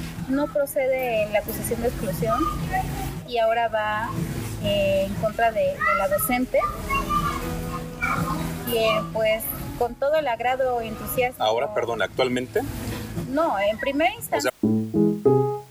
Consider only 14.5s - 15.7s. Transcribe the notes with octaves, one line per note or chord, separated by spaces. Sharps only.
A2
E3 G#3
C3 G#4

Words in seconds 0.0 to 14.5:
no procede la acusación de exclusión y ahora va eh, en contra de, la docente. Eh, pues con todo el agrado entusiasmo. Ahora, perdón, actualmente. No, en primera instancia.